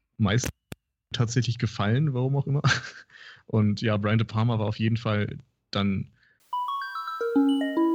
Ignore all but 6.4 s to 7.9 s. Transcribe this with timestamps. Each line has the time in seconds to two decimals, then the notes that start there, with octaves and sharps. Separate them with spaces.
6.53 B5
6.68 C#6
6.81 G6
6.95 E6
7.07 E6
7.21 A#4
7.36 C#4
7.49 F#7
7.61 D#5
7.77 E4